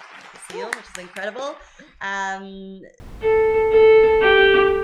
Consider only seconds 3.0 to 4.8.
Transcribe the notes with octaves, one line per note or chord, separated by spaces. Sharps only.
A4
A4
G4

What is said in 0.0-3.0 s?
Seal, which is incredible. Um,